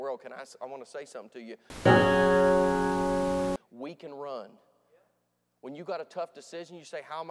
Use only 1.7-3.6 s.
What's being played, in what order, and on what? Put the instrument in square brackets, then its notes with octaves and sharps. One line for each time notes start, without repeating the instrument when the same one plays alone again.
[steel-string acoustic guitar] F#3 C#4 G#4